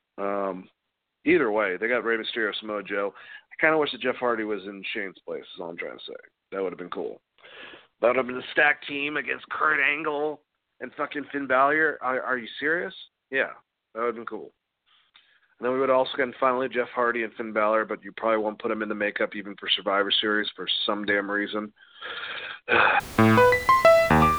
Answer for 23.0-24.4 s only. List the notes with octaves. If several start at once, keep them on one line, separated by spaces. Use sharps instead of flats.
A2
B4
B6
C6
E5
D#2
D6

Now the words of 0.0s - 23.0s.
Um, either way, they got Rey Mysterio, Samoa Joe. I kind of wish that Jeff Hardy was in Shane's place. Is all I'm trying to say. That would have been cool. That would have been stacked team against Kurt Angle and fucking Finn Balor. Are, are you serious? Yeah, that would have been cool. And then we would also get finally Jeff Hardy and Finn Balor, but you probably won't put them in the makeup even for Survivor Series for some damn reason.